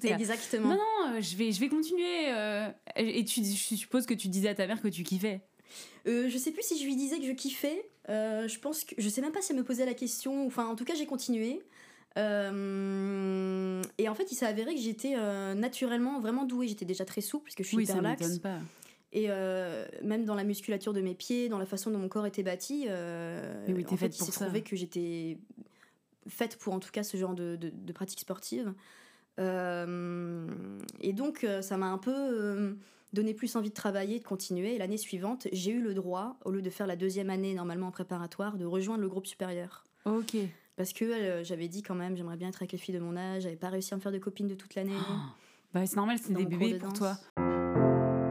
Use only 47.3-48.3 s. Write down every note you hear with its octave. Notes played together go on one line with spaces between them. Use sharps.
F2
C3 F3 A3